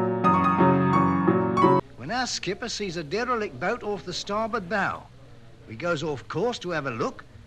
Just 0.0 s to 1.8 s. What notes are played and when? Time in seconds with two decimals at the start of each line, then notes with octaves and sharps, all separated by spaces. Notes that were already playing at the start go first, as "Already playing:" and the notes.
Already playing: A#2 F#3
0.24 F#2 E3 D#6
0.34 C#6
0.44 D#6
0.59 F#2 C#3 F#3
0.93 F#2 E3 C#6
1.27 A#2 F#3
1.57 C#6
1.62 C#3 F#3 B5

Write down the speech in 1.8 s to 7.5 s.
when our skipper sees a derelict boat off the starboard bow. We goes off course to have a look,